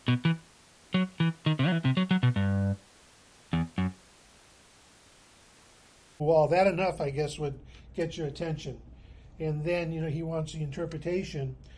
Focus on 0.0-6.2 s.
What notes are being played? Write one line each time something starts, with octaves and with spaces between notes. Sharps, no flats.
B2
E3
F#3
E3
D#3
C3
F#3
E3
C3
F#3
F#3
B2
G2
E2
F#2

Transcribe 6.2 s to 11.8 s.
wall. That enough, I guess, would get your attention. And then you know he wants the interpretation